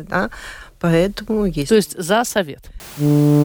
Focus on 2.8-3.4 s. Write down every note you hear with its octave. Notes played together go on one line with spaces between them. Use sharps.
D3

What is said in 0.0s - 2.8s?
Да. Поэтому есть... То есть за совет?